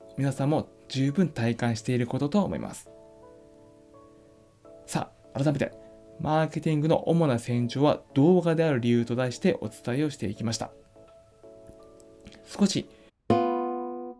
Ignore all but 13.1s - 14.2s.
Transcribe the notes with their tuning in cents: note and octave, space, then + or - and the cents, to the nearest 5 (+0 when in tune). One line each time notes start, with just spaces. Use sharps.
B3 +0 F4 -5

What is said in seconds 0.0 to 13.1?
皆さんも十分体感していることと思います。さあ、改めて、マーケティングの主な戦場は動画である理由と題してお伝えをしていきました。少し